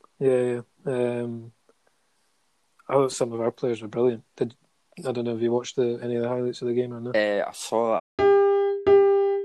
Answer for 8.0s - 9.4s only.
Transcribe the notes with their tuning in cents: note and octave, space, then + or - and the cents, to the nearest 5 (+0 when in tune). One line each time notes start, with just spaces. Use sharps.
G4 +30
G4 +20